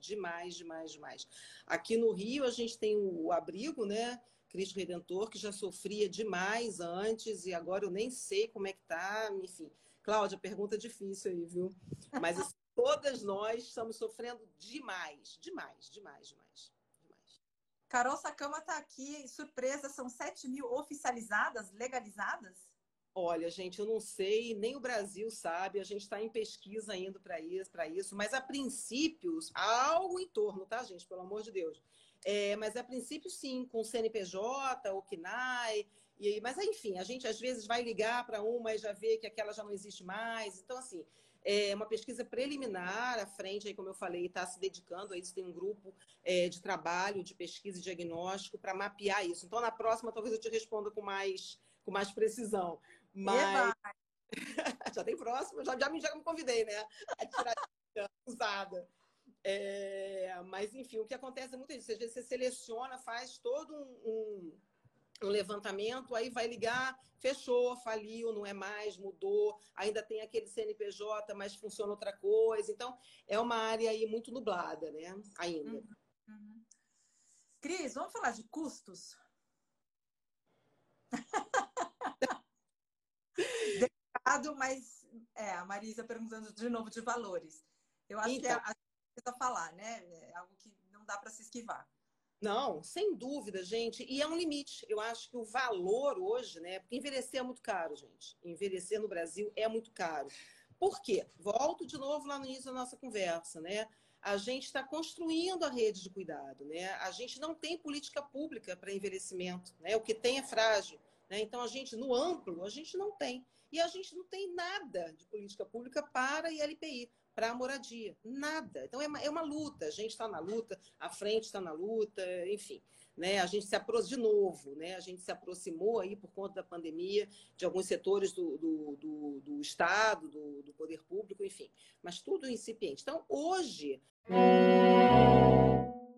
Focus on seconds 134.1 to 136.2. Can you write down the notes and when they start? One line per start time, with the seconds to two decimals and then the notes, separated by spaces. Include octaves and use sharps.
134.30 F#3 A#3 B3 F#5
135.07 C2